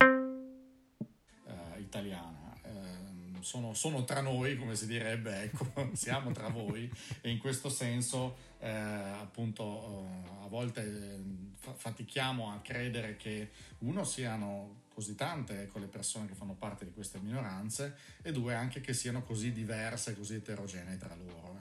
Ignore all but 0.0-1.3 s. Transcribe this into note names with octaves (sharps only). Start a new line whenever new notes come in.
C4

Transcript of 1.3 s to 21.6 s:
uh, italiana. Uh, sono, sono, tra noi, come si direbbe, ecco, siamo tra voi. E in questo senso uh, appunto a volte fatichiamo a credere che uno siano così tante ecco, le persone che fanno parte di queste minoranze e due anche che siano così diverse, così eterogenee tra loro.